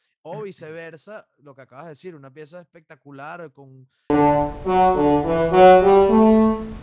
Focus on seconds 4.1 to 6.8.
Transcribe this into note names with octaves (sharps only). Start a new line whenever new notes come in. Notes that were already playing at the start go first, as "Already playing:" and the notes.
Already playing: D3
F#3
D3
E3
F#3
G3
A3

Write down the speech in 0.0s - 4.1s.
O viceversa, lo que acabas de decir, una pieza espectacular, con,